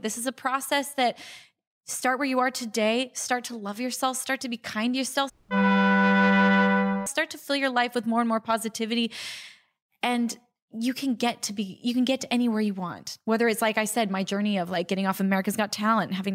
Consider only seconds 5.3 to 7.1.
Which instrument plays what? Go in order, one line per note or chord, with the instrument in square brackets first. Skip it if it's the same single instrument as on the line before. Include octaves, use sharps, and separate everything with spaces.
[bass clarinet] G3 [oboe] B4